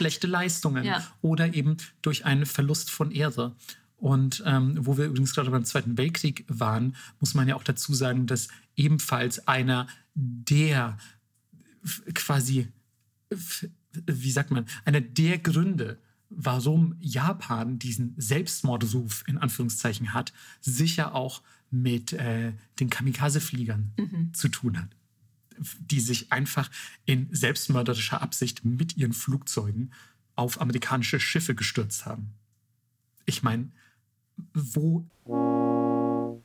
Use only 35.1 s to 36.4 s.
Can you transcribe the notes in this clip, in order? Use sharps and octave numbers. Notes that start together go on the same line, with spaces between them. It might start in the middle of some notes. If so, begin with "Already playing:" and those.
A#2 C#4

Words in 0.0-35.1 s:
schlechte Leistungen ja. oder eben durch einen Verlust von Ehre. Und ähm, wo wir übrigens gerade beim Zweiten Weltkrieg waren, muss man ja auch dazu sagen, dass ebenfalls einer der quasi, wie sagt man, einer der Gründe, warum Japan diesen Selbstmordruf in Anführungszeichen hat, sicher auch mit äh, den Kamikaze-Fliegern mhm. zu tun hat, die sich einfach in selbstmörderischer Absicht mit ihren Flugzeugen auf amerikanische Schiffe gestürzt haben. Ich meine, wo